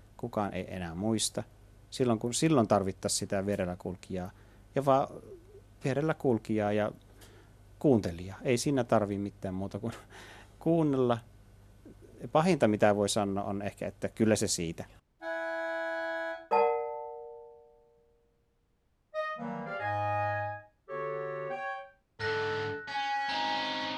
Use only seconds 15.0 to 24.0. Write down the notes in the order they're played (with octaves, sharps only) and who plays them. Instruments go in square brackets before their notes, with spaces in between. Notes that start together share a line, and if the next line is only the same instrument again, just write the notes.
[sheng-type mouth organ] E4 F#5 G#5
[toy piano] A#4 D5 F#5 A5
[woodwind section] D#5
D#3 E3 F#3 G3 A#3
G4 G#4 C5 D5 F5
G#2 D#5 G#5
D3 B3 F#4 G4 A4 C#5
C#5 G5
[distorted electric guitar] G#2 D3 [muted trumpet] A4 [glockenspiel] F6 F#6 A#6
[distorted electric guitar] C#4 [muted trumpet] G#5
[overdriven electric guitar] C4 D#4 [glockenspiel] A#5